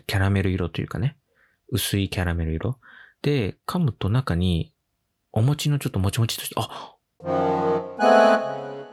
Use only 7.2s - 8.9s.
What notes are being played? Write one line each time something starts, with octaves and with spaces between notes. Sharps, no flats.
F#2 D#3 F3
G#3 A3 B3 C4 G#5 F#6
C#3